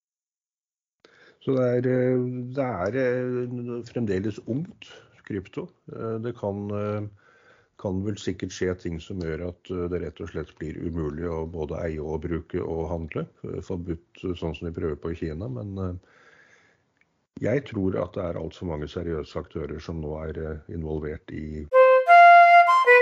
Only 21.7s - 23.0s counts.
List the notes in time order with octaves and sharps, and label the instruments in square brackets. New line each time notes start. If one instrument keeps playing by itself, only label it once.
[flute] C5
F5
C6
B4